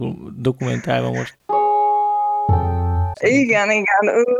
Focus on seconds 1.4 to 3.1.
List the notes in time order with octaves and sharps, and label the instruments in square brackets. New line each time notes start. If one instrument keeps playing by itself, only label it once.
[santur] G#4 C#5
[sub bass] F2 [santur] A4 G5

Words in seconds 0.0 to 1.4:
dokumentálva most.